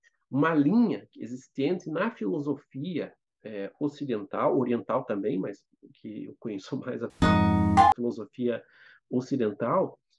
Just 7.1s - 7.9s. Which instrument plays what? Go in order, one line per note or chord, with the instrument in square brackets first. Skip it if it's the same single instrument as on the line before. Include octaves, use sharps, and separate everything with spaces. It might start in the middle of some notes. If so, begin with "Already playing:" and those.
[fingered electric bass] F2 G#2 [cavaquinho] D#4 F#5 C#6
[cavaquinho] F4 G#5 C6 [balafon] G5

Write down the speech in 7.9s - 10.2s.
filosofia ocidental,